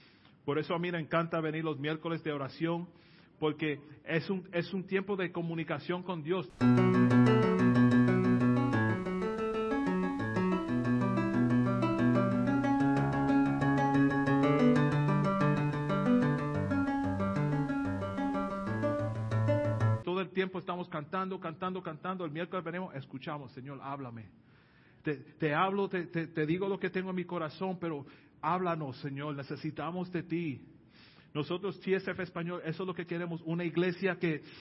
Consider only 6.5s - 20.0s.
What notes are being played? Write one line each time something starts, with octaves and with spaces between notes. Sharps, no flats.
B2
F#3
B2
B2
A3
F#3
B2
B2
B2
F#3
B2
B2
C#4
A2
F#3
F#3
A3
A3
A3
C#4
F#3
C#4
A2
F#3
E4
B2
B2
G3
E4
B2
B2
G3
E4
B2
G3
B2
C#4
C#4
C#3
C#2
C#3
C#4
C#2
C#3
C#4
C#3
C#3
C#3
D3
B3
D3
D3
G3
G3
D3
D3
D3
G3
B3
D3
D3
G2
C#4
C#4
G2
G3
D3
C#4
C#4
G2
G3
C#4
G3
G3
A2
D4
A2
A2
A2
D4
A2
A2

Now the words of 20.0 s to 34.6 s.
Todo el tiempo estamos cantando, cantando, cantando. El miércoles venimos, escuchamos, Señor, háblame. Te, hablo, te digo lo que tengo en mi corazón, pero háblanos, Señor, necesitamos de ti. Nosotros, TSF Español, eso es lo que queremos, una iglesia que,